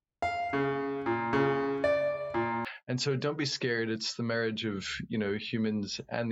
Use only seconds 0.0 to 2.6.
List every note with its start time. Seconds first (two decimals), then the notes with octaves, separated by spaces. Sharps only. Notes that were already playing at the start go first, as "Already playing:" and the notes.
0.22 F5
0.53 C#3
1.06 A#2
1.33 C#3
1.84 D5
2.34 A#2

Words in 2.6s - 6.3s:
And so don't be scared. It's the marriage of, you know, humans and